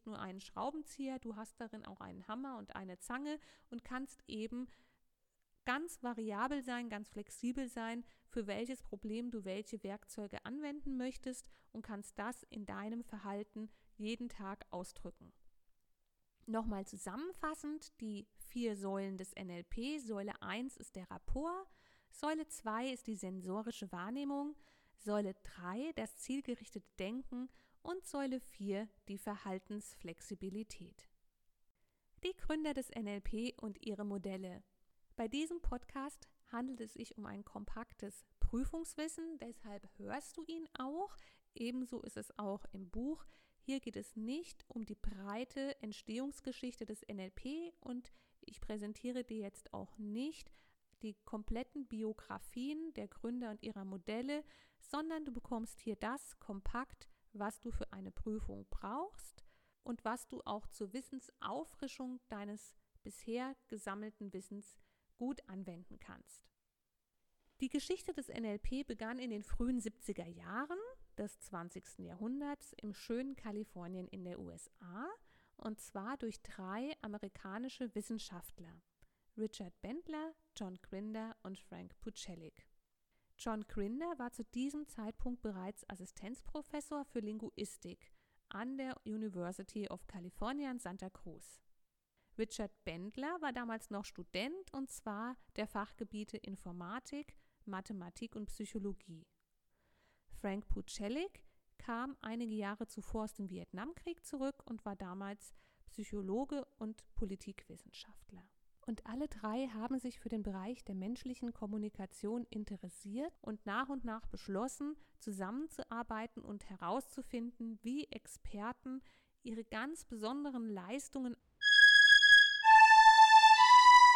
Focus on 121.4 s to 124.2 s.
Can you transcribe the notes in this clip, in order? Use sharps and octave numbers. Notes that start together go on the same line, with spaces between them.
G#6
A5
B5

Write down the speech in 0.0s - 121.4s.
nur einen Schraubenzieher, du hast darin auch einen Hammer und eine Zange und kannst eben ganz variabel sein, ganz flexibel sein, für welches Problem du welche Werkzeuge anwenden möchtest und kannst das in deinem Verhalten jeden Tag ausdrücken. Nochmal zusammenfassend die vier Säulen des NLP. Säule 1 ist der Rapport, Säule 2 ist die sensorische Wahrnehmung, Säule 3 das zielgerichtete Denken und Säule 4 die Verhaltensflexibilität. Die Gründer des NLP und ihre Modelle. Bei diesem Podcast handelt es sich um ein kompaktes Prüfungswissen, deshalb hörst du ihn auch. Ebenso ist es auch im Buch. Hier geht es nicht um die breite Entstehungsgeschichte des NLP und ich präsentiere dir jetzt auch nicht die kompletten Biografien der Gründer und ihrer Modelle, sondern du bekommst hier das kompakt, was du für eine Prüfung brauchst und was du auch zur Wissensauffrischung deines bisher gesammelten Wissens gut anwenden kannst. Die Geschichte des NLP begann in den frühen 70er Jahren des 20. Jahrhunderts im schönen Kalifornien in der USA und zwar durch drei amerikanische Wissenschaftler, Richard Bendler, John Grinder und Frank Pucelik. John Grinder war zu diesem Zeitpunkt bereits Assistenzprofessor für Linguistik an der University of California in Santa Cruz. Richard Bendler war damals noch Student und zwar der Fachgebiete Informatik, Mathematik und Psychologie. Frank Pucelik kam einige Jahre zuvor aus dem Vietnamkrieg zurück und war damals Psychologe und Politikwissenschaftler. Und alle drei haben sich für den Bereich der menschlichen Kommunikation interessiert und nach und nach beschlossen, zusammenzuarbeiten und herauszufinden, wie Experten ihre ganz besonderen Leistungen